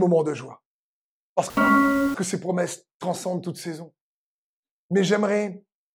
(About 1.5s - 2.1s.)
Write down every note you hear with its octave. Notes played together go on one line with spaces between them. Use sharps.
C#4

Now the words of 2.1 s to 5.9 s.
que ces promesses transcendent toute saison. Mais j'aimerais